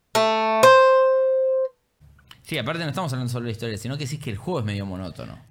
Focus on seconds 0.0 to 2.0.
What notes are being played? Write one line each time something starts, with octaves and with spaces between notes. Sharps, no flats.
A3
C5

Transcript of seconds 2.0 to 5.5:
Sí, aparte no estamos hablando solo de la historia, sino que sí que el juego es medio monótono.